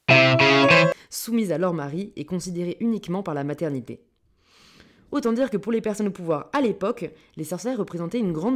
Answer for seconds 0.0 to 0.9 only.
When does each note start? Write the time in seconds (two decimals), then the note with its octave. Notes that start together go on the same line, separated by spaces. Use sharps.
0.11 C3 E4
0.41 C#3
0.63 C#5
0.70 E3 C5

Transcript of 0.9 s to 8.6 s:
soumises à leur mari et considérées uniquement par la maternité. Autant dire que pour les personnes au pouvoir à l'époque, les sorcières représentaient une grande